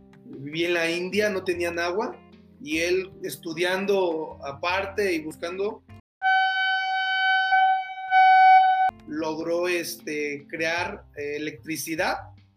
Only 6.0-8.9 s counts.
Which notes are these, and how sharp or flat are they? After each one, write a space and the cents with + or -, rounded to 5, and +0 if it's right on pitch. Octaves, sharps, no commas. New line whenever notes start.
F#5 +45
F#5 +30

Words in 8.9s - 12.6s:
logró este, crear eh, electricidad